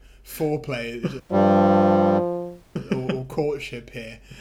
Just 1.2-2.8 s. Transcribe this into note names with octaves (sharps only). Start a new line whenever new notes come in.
G2 F3 G3